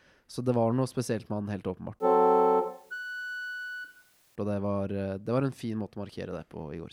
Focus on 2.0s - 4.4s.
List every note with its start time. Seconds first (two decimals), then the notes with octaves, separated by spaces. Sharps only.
2.01 F#3 C4 A4
2.92 F#6